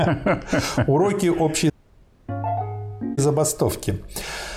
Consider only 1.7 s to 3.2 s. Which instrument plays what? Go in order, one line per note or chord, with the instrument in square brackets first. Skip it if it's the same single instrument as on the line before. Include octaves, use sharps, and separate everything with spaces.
[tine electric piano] G#2 [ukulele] C#4 F4
[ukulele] E5 F5 A5
G#4 F#5
[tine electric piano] A#3 C#4 F4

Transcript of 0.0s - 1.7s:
Уроки общей